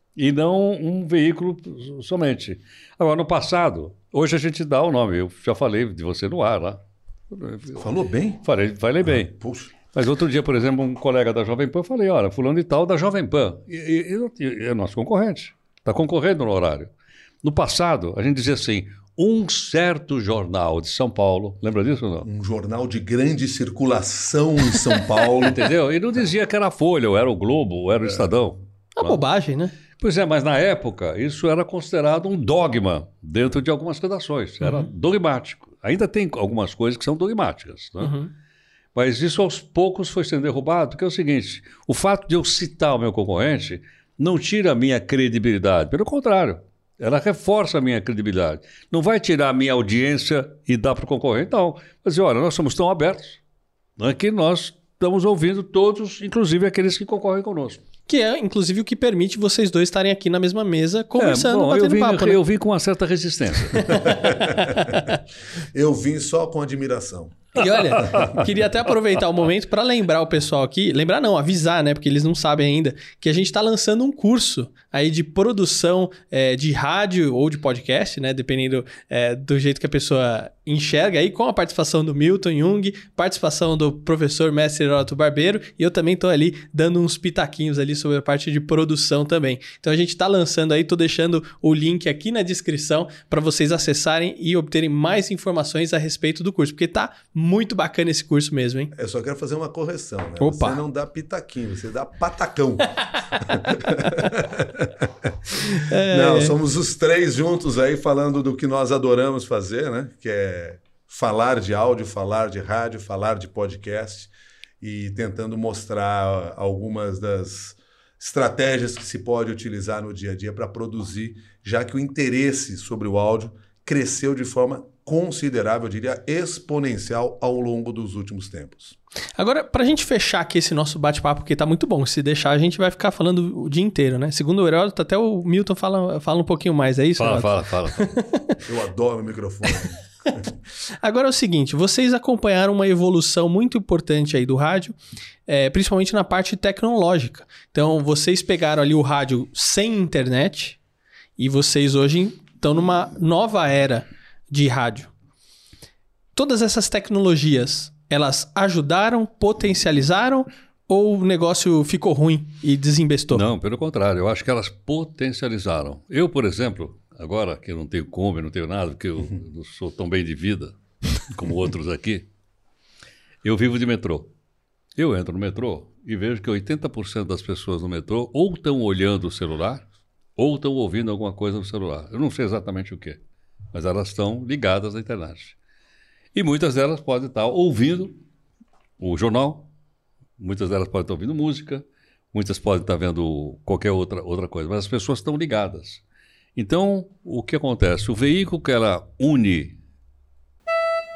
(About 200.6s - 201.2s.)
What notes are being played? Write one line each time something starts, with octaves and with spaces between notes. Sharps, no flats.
E5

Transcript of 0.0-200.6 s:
E não um veículo somente. Agora, no passado, hoje a gente dá o nome. Eu já falei de você no ar lá. Falou bem? Falei, falei bem. Ah, puxa. Mas outro dia, por exemplo, um colega da Jovem Pan, eu falei, olha, fulano e tal da Jovem Pan. E, e, e é nosso concorrente. Está concorrendo no horário. No passado, a gente dizia assim, um certo jornal de São Paulo, lembra disso ou não? Um jornal de grande circulação em São Paulo. Entendeu? E não dizia que era a Folha, ou era o Globo, ou era o é. Estadão. Uma bobagem, né? Pois é, mas na época isso era considerado um dogma dentro de algumas redações. Era uhum. dogmático. Ainda tem algumas coisas que são dogmáticas. Né? Uhum. Mas isso aos poucos foi sendo derrubado, que é o seguinte: o fato de eu citar o meu concorrente não tira a minha credibilidade, pelo contrário, ela reforça a minha credibilidade. Não vai tirar a minha audiência e dar para o concorrente, não. Mas olha, nós somos tão abertos né, que nós estamos ouvindo todos, inclusive aqueles que concorrem conosco. Que é, inclusive, o que permite vocês dois estarem aqui na mesma mesa, conversando, é, bom, batendo eu vim, papo. Né? Eu vim com uma certa resistência. eu vim só com admiração. E olha, queria até aproveitar o momento para lembrar o pessoal aqui, lembrar não, avisar, né, porque eles não sabem ainda, que a gente está lançando um curso aí de produção é, de rádio ou de podcast, né, dependendo é, do jeito que a pessoa enxerga aí, com a participação do Milton Jung, participação do professor mestre Heródoto Barbeiro, e eu também estou ali dando uns pitaquinhos ali sobre a parte de produção também. Então a gente está lançando aí, tô deixando o link aqui na descrição para vocês acessarem e obterem mais informações a respeito do curso, porque tá muito bacana esse curso mesmo, hein? Eu só quero fazer uma correção, né? Opa. Você não dá pitaquinho, você dá patacão. é... Não, somos os três juntos aí falando do que nós adoramos fazer, né? Que é falar de áudio, falar de rádio, falar de podcast. e tentando mostrar algumas das estratégias que se pode utilizar no dia a dia para produzir, já que o interesse sobre o áudio cresceu de forma considerável, eu diria exponencial ao longo dos últimos tempos. Agora, pra gente fechar aqui esse nosso bate-papo, porque tá muito bom, se deixar a gente vai ficar falando o dia inteiro, né? Segundo o Heródoto, até o Milton fala, fala um pouquinho mais, é isso? Fala, Heródoto? fala, fala. Eu adoro o microfone. Agora é o seguinte, vocês acompanharam uma evolução muito importante aí do rádio, é, principalmente na parte tecnológica. Então, vocês pegaram ali o rádio sem internet e vocês hoje estão numa nova era de rádio. Todas essas tecnologias, elas ajudaram, potencializaram ou o negócio ficou ruim e desembestou? Não, pelo contrário, eu acho que elas potencializaram. Eu, por exemplo, agora que eu não tenho Kombi, não tenho nada, porque eu não sou tão bem de vida como outros aqui, eu vivo de metrô. Eu entro no metrô e vejo que 80% das pessoas no metrô ou estão olhando o celular ou estão ouvindo alguma coisa no celular. Eu não sei exatamente o que, mas elas estão ligadas à internet. E muitas delas podem estar ouvindo o jornal, muitas delas podem estar ouvindo música, muitas podem estar vendo qualquer outra, outra coisa, mas as pessoas estão ligadas. Então, o que acontece? O veículo que ela une,